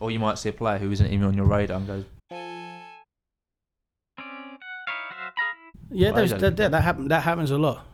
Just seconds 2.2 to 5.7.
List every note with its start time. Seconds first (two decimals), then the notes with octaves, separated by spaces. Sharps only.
2.31 F3 A4 G#5
4.18 C4 C#4 D5
4.62 F#5
4.87 D#4 E4 C#5 F5
5.10 F#3 F#4 C5 E5 F5
5.37 G#4 F5 A#5 B5
5.53 E4